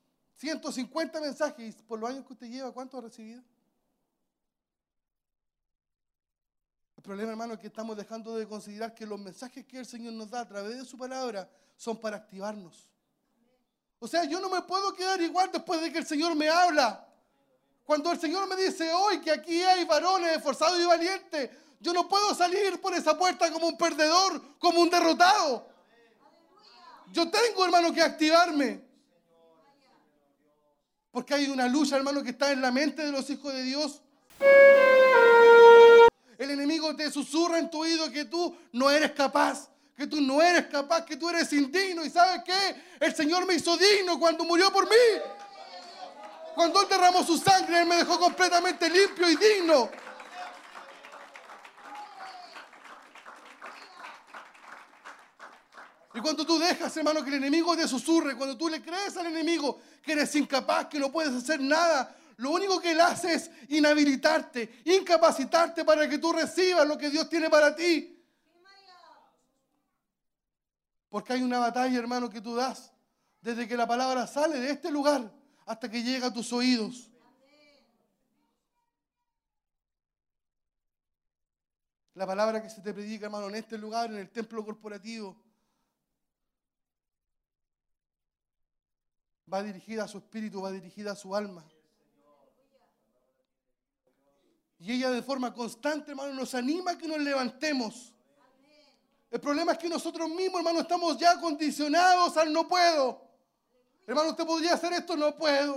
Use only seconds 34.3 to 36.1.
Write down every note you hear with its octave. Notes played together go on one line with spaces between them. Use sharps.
C#5
C5
A#4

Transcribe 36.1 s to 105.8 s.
El enemigo te susurra en tu oído que tú no eres capaz, que tú no eres capaz, que tú eres indigno. ¿Y sabes qué? El Señor me hizo digno cuando murió por mí. Cuando Él derramó su sangre, Él me dejó completamente limpio y digno. Y cuando tú dejas, hermano, que el enemigo te susurre, cuando tú le crees al enemigo que eres incapaz, que no puedes hacer nada, lo único que él hace es inhabilitarte, incapacitarte para que tú recibas lo que Dios tiene para ti. Porque hay una batalla, hermano, que tú das desde que la palabra sale de este lugar hasta que llega a tus oídos. La palabra que se te predica, hermano, en este lugar, en el templo corporativo, va dirigida a su espíritu, va dirigida a su alma. Y ella de forma constante, hermano, nos anima a que nos levantemos. El problema es que nosotros mismos, hermano, estamos ya condicionados al no puedo. Hermano, usted podría hacer esto, no puedo.